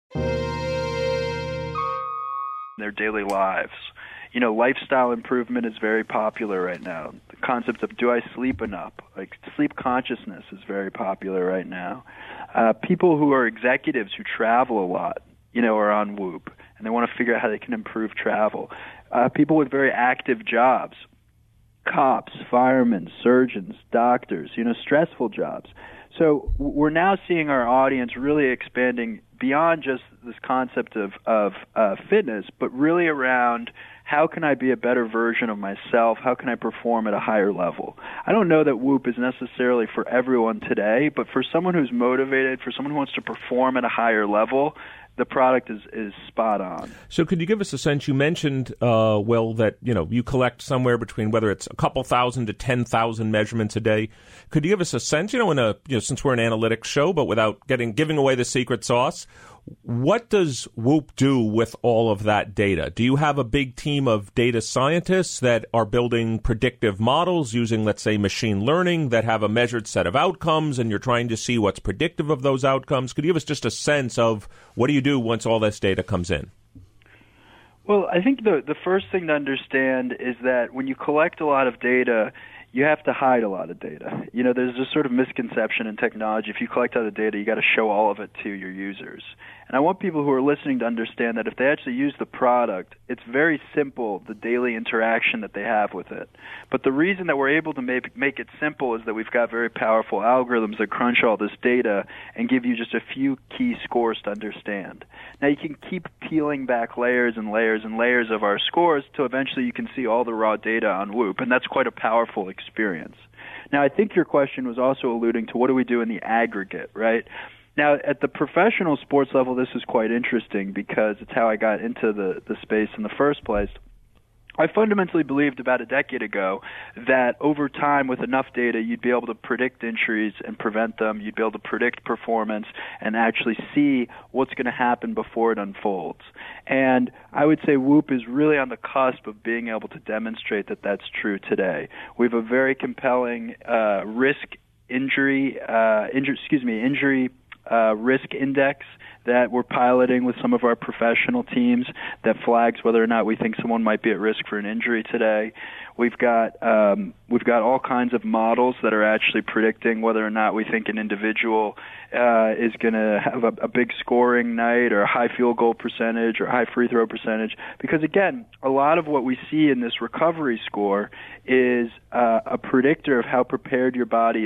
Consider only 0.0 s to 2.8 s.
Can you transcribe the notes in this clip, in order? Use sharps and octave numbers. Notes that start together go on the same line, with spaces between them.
D#2 B2 D#3 A#4 C5
C#6 D#6